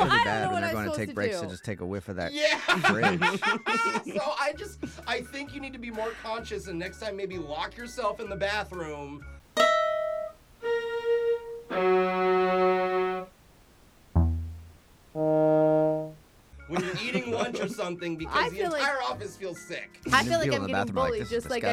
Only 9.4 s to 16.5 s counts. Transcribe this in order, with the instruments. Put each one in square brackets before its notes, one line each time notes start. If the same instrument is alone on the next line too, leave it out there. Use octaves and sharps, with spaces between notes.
[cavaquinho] D#5 E5
[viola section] A#4
F#3
[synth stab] E2
[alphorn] D#3